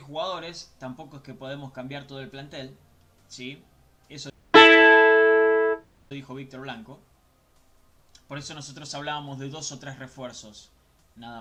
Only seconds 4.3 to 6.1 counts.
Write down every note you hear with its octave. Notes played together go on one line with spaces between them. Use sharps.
E4 A4